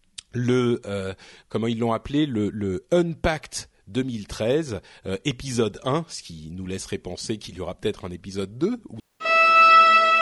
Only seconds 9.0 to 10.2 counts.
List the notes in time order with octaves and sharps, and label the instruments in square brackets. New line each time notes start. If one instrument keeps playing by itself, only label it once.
[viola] E5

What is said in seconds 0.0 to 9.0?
le euh, comment ils l'ont appelé le, le Unpacked 2013, épisode 1, ce qui nous laisserait penser qu'il y aura peut-être un épisode 2 ou